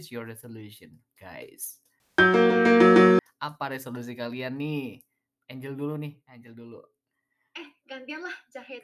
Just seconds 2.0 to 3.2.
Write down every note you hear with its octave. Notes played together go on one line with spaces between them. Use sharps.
F#3 G6
A#3
A#3
A#3
F#3
F#3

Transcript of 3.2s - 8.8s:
Apa resolusi kalian nih? Angel dulu nih, Angel dulu. Eh, gantian lah, jahe